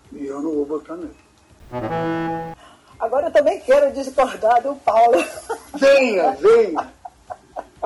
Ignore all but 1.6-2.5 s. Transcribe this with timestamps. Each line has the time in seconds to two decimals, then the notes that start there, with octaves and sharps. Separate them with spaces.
1.72 B2
1.81 A2
1.89 E3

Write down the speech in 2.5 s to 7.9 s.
Agora eu também quero discordar do Paulo. Venha, venha.